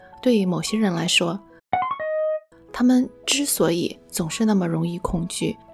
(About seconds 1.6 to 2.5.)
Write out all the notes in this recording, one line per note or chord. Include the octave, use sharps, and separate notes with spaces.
F#5
C6
C#6
D#5